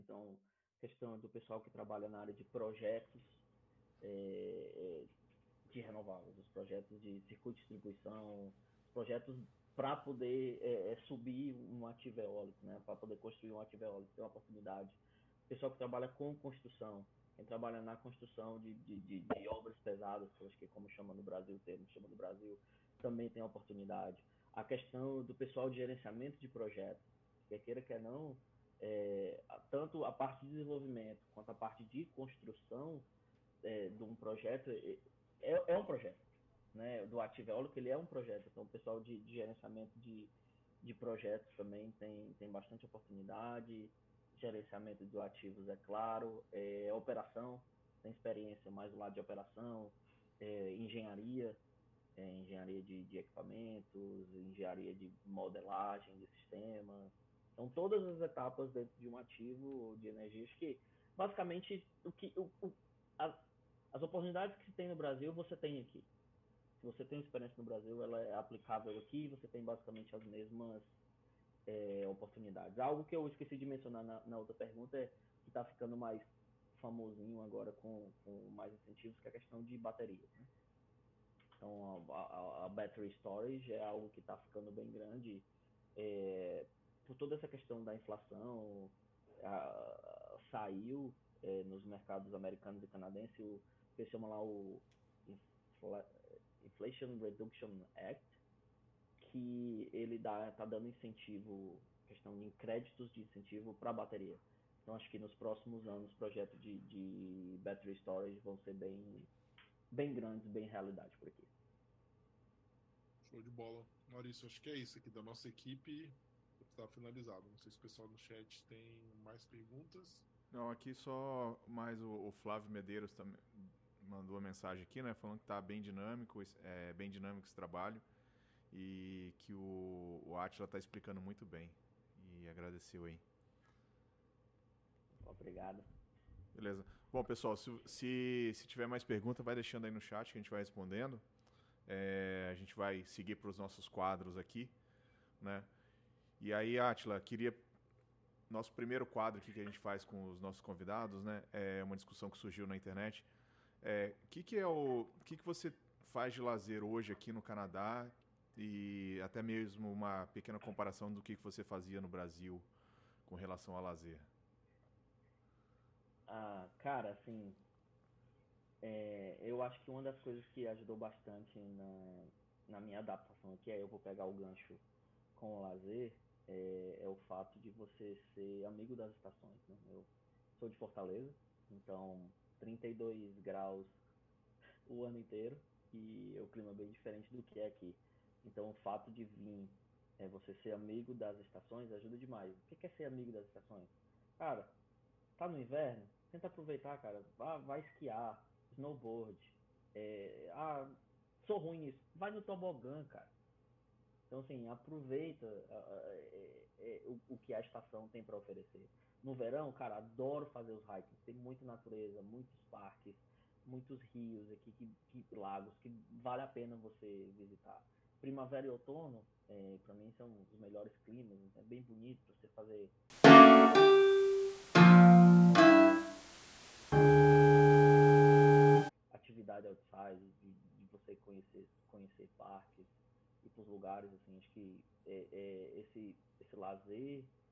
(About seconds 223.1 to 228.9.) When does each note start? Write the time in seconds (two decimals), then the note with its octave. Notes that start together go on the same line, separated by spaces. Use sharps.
223.24 A3 A#3 C#4 D4 F#4
223.75 G4
224.75 A#2 F3
225.55 G2 E4
226.92 C#2 D3 G#4 G5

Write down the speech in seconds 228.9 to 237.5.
atividade outside, de, de, você conhecer, conhecer parques, ir para os lugares. Assim, acho que é, é, esse, esse lazer